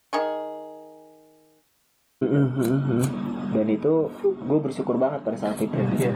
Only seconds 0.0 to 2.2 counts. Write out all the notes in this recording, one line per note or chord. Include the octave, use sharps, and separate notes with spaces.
D#3 G#4 C#6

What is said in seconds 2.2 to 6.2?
Mm-mm. dan itu gue bersyukur banget pada saat itu Iya.